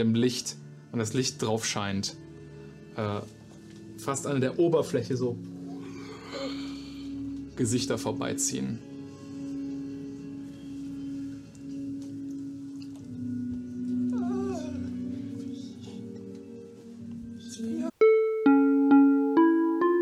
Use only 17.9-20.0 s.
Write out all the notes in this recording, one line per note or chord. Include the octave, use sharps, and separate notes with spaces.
A4
C#4
C#4
E4
F4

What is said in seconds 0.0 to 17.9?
dem Licht und das Licht drauf scheint, äh, fast an der Oberfläche so Gesichter vorbeiziehen. Ja,